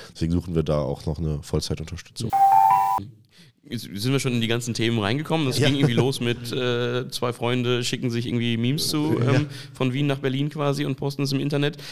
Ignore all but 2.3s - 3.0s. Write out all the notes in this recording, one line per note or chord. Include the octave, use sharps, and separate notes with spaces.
G5
A5
B5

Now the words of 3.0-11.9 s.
Mhm sind wir schon in die ganzen Themen reingekommen. Das ja. ging irgendwie los mit äh, zwei Freunde schicken sich irgendwie Memes zu ähm, ja. von Wien nach Berlin quasi und posten es im Internet.